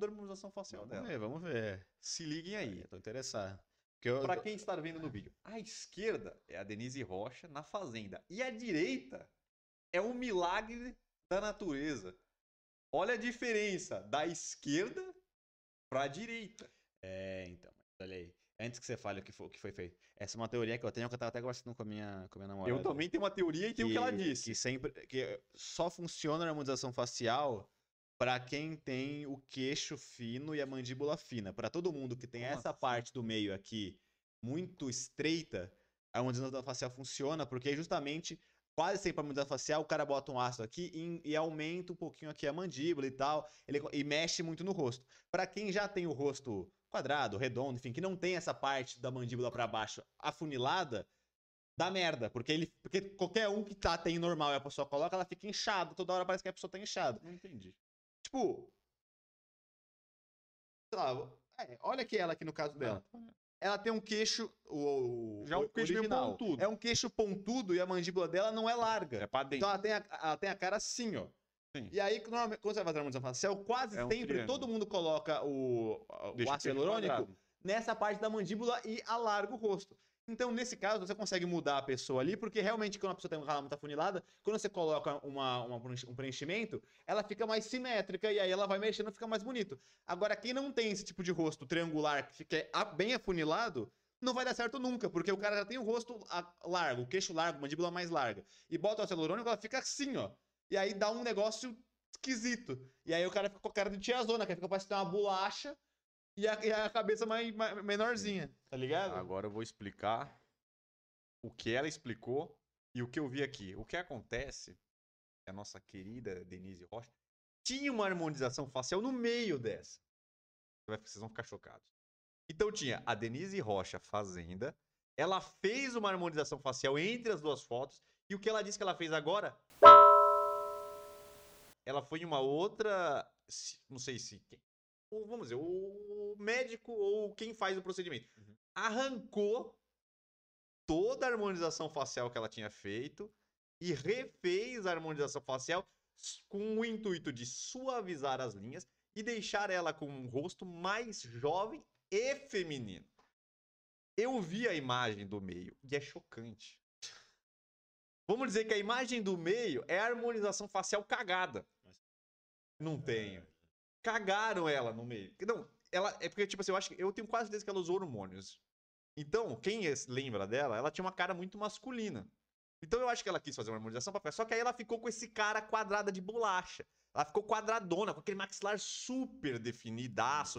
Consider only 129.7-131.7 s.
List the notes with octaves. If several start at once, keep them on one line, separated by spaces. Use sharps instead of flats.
G#4 D5 E5 B5 C6 E6